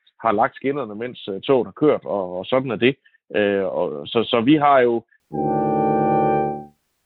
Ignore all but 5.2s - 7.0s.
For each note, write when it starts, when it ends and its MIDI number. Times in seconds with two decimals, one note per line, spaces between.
5.33 6.63 38
5.33 6.63 45
5.33 6.63 51
5.33 6.63 62
5.33 6.63 79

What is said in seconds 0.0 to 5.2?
har lagt skinnerne, mens øh, toget har kørt, og, og sådan er det. Øh, og, så, så vi har jo